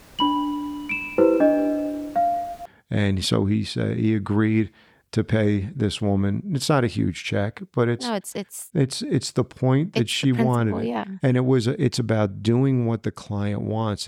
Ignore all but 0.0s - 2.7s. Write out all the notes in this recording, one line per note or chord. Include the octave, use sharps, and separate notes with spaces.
D4 B5 F#7
D7 E7
E4 G4 B4 C5
D4 D#5
F5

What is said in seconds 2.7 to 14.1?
And so he said he agreed to pay this woman. It's not a huge check, but it's No, it's it's it's it's the point that she wanted. it. yeah. And it was it's about doing what the client wants.